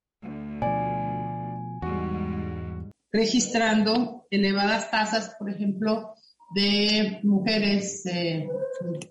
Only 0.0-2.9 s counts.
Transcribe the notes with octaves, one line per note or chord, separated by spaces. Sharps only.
D2
B2 F3 D5 G#5
E2 G#2 G3 F#4